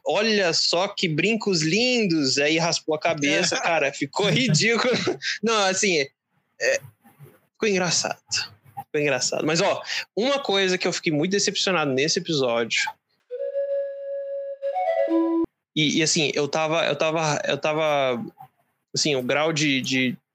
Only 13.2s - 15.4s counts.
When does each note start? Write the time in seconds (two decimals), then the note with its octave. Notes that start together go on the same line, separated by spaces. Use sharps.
13.30 B4
13.38 C#5
13.53 C#5
13.69 C#5
14.62 C#5
14.74 F#5
14.86 E5
14.97 C#5
15.09 E4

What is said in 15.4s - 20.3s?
E, e, assim, eu tava. Eu tava. Eu tava. Assim, o grau de. de,